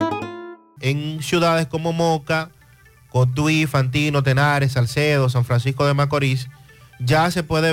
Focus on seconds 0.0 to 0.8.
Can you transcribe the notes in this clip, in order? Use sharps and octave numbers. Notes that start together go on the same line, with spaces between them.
E4
G#4
F4